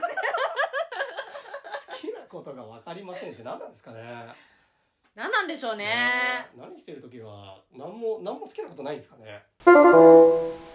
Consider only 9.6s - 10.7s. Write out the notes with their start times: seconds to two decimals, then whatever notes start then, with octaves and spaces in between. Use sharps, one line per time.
9.67 F4
9.75 D4
9.84 F4
9.93 E3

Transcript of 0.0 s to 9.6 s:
好きなことが分かりませんって何なんですかね？何なんでしょうね。ねえ何してる時は何も何も好きなことないんですかね？